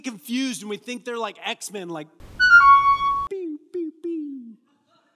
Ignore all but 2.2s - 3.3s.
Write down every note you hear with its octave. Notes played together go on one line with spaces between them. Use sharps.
F#6
F6
C#6